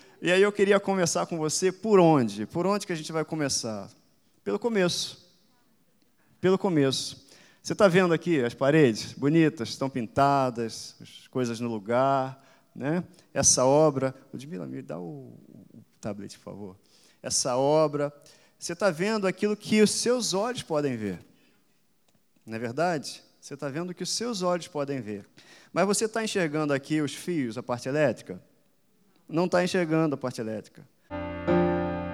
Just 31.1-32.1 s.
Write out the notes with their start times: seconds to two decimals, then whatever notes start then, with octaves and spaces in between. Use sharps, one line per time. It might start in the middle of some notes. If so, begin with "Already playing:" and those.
Already playing: F2 F3 D4
31.48 F2 F3 D4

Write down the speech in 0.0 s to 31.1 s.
E aí eu queria começar com você por onde? Por onde que a gente vai começar? Pelo começo. Pelo começo. Você está vendo aqui as paredes bonitas, estão pintadas, as coisas no lugar, né? Essa obra, Ludmila, me dá o, o tablet, por favor. Essa obra, você está vendo aquilo que os seus olhos podem ver. Não é verdade? Você está vendo o que os seus olhos podem ver. Mas você está enxergando aqui os fios, a parte elétrica? não está enxergando a parte elétrica.